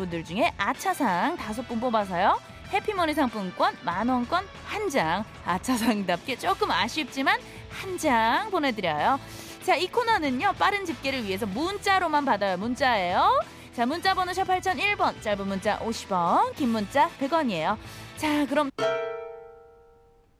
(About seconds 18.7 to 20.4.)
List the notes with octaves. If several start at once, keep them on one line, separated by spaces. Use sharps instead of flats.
A4 A#4 E5 G5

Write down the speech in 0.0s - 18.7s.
분들 중에 아차상 다섯 분 뽑아서요. 해피머니 상품권 만원권 한 장. 아차상답게 조금 아쉽지만 한장 보내드려요. 자, 이 코너는요, 빠른 집계를 위해서 문자로만 받아요. 문자예요. 자, 문자 번호 샵 8001번, 짧은 문자 50원, 긴 문자 100원이에요. 자, 그럼